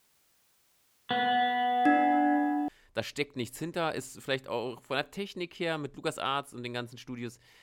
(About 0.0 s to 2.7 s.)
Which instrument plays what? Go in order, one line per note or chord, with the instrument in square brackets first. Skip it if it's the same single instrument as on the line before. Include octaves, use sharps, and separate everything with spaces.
[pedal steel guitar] B3
[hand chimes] D4